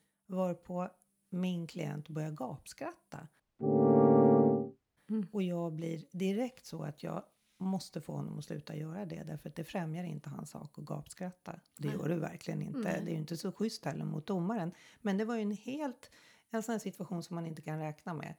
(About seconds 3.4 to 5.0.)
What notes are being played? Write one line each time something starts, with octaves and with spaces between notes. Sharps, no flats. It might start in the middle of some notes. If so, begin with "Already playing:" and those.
A2 D3 A3 A#3 C#4 G4